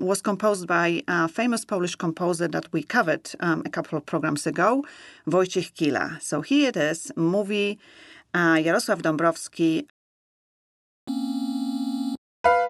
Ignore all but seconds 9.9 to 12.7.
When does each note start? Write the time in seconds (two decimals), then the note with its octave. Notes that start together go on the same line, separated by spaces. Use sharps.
11.07 A#3 C4 C#4
12.44 B4 F5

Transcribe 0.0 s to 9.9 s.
was composed by a famous Polish composer that we covered um, a couple of programs ago, Wojciech Kilar. So here it is, movie uh, Dąbrowski